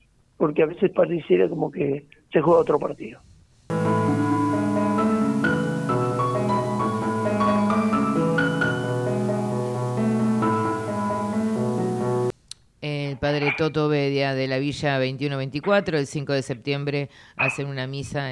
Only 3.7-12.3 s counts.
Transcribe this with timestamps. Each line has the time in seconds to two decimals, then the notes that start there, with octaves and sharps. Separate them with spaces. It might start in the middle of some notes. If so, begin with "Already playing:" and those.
Already playing: A2 E3 G#3
3.85 A2
4.08 D3
4.31 D3
4.53 G#3
4.76 G#3
4.98 A3 E6
5.21 C#3
5.44 E3 F#6
5.67 C#3
5.89 B2 E6
6.12 B2
6.19 C#6
6.35 G#3
6.49 B5
6.57 G#3
6.79 A2 C#6
7.02 A2
7.25 G#3
7.40 C#6
7.47 G#3
7.70 A3 D6
7.93 C#3 E6
8.16 E3
8.38 C#3 F#6
8.61 B2 F#6
8.84 B2
9.06 G#3
9.29 G#3
9.52 B2
9.75 B2
9.97 A3
10.19 A3
10.42 A2 E6
10.65 A2
10.88 G#3
11.10 G#3
11.33 A3
11.56 B2
11.78 F#3
12.00 B2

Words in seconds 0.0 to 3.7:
porque a veces pareciera como que se juega otro partido.